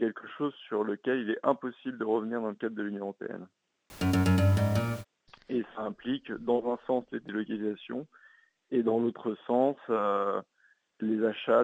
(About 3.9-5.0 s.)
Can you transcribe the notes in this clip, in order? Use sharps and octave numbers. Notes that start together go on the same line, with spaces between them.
F#2
F#2
F#2
G2
G#2
A#2